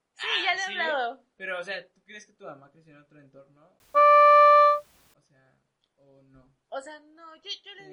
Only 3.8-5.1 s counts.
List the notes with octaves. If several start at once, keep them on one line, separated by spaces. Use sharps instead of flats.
D5